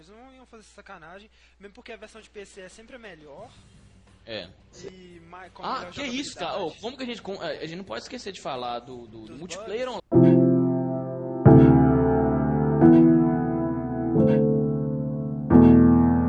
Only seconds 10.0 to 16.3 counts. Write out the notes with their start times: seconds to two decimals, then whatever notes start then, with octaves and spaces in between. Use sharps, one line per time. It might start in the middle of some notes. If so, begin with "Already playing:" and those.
10.12 C3 F3 C4 E4
11.46 D2 C3 E3
12.81 E3 B3 E4
14.15 D3 A3 C4
15.50 E2 B2 A3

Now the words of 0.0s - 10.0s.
Eles não iam fazer essa sacanagem, mesmo porque a versão de PC é sempre a melhor. É. E mais, com Ah, que isso, cara? Oh, como que a gente. com- é, A gente não pode esquecer de falar do, do- multiplayer bugs.